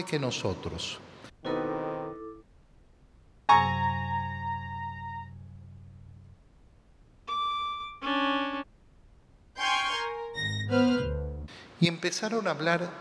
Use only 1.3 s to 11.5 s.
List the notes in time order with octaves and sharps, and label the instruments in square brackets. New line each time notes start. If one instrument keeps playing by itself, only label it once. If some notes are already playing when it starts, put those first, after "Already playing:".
[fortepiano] B2 B3 D#4 [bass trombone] D#3 [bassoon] C4 [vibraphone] E4 A4 D6
[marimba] F#2 C3 F#3 [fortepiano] G#5 C#6 [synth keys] A#5
[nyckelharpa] D6
C#4 D4
[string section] G5 G#5 C6 C#6 F6 G6
A#4
G#1 A#6
B3 B4 C5 F6
D2